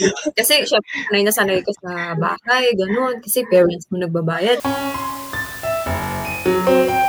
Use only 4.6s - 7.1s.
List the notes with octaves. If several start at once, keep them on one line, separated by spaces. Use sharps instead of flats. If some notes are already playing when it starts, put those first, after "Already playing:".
C#4
C6
A6
E5
F#1
D#7
F#3
C4
G5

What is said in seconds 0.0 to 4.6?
kasi syempre, sanay na sanay ka sa bahay, ganun, kasi parents mo nagbabayad.